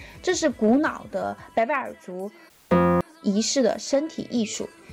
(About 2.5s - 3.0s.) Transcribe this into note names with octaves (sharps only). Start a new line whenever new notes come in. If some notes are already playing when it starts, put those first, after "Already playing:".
F2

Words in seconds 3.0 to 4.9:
仪式的身体艺术。